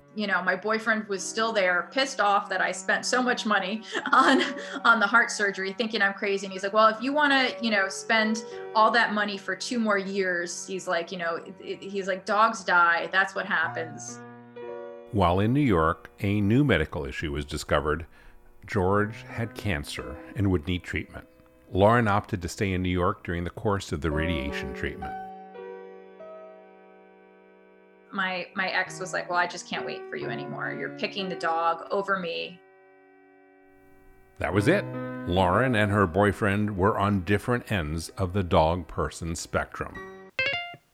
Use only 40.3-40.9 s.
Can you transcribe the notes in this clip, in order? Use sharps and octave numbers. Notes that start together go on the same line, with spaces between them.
C5
C#5
F5